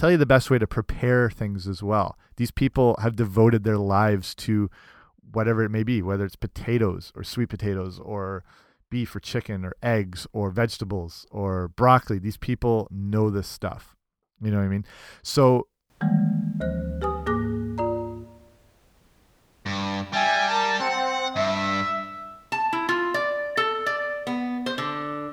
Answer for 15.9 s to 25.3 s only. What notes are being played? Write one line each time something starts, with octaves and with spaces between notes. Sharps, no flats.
D#3 E3 G3 G#3 A#3
D2 F3 C5 F#6
G4 B4 G#5 D#6
G#2 A#3 G#4 D6 F#6 A#6
F4 D5 A#5
G2
G3 E5 G5 G#5
A#4 A5
C4 F#5
G2 E5
A5
E4
F4
D5
A4
D5
B3
C5
D3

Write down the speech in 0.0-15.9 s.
tell you the best way to prepare things as well. These people have devoted their lives to whatever it may be, whether it's potatoes or sweet potatoes or beef or chicken or eggs or vegetables or broccoli. These people know this stuff. You know what I mean? So